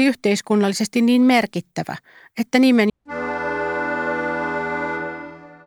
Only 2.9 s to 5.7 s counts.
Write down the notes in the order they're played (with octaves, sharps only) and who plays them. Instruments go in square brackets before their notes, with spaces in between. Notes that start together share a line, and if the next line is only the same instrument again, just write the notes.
[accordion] E2 D4